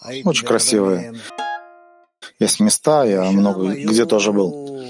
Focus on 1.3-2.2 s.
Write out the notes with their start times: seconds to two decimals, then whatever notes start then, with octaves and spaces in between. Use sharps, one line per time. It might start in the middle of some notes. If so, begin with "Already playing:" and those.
Already playing: F4 D#5
1.38 F5 G#5